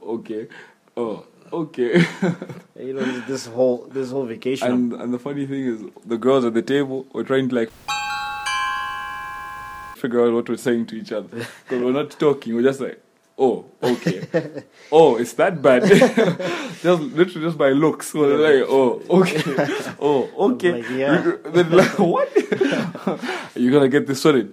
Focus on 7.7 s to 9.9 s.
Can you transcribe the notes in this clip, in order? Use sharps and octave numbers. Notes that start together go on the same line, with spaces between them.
G#5 C#6 E6 G6 E7
F6
C6 C#6 G6 G#6 D7 F#7